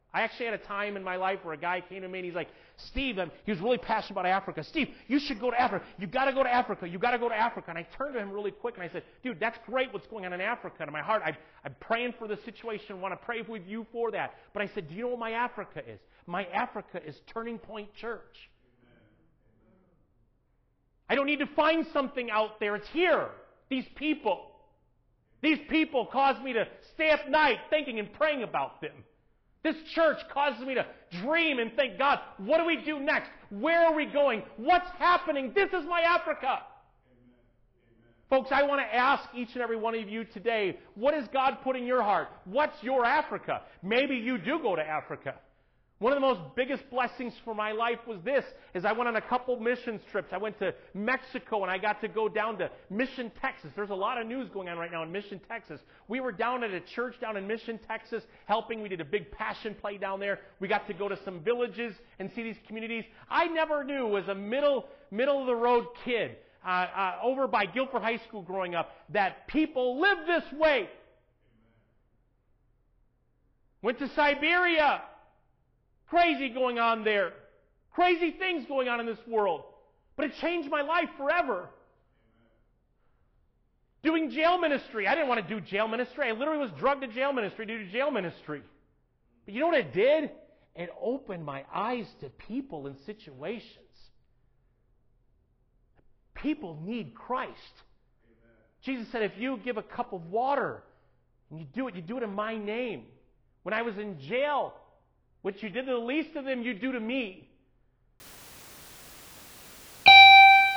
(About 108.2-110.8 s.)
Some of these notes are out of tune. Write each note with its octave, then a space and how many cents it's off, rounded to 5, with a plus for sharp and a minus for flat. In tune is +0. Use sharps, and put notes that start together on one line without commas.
G5 -10